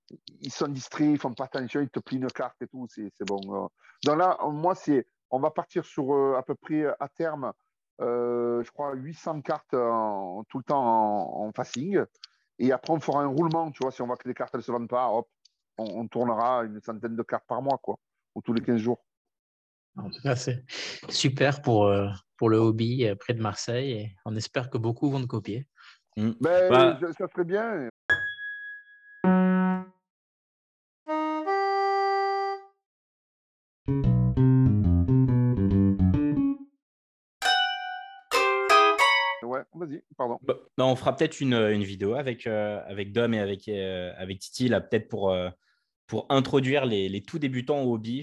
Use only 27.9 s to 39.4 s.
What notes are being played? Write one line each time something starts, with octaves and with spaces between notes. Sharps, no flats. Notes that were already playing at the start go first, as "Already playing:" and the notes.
G#6
F#3
D#4
G4
C#3
B1
C3
G#2
F2
C3
B2
G2
G2
F#2
D3
C#4
F#5 G5
G4 B4 C5 F6
E4 G#4 G5 D6
C#5 A#5 B5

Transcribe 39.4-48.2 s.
Ouais, vas-y, pardon. Bah, bah, on fera peut-être une, une, vidéo avec, euh, avec Dom et avec, avec Titi, là, peut-être pour, pour introduire les, les, tout débutants au hobby.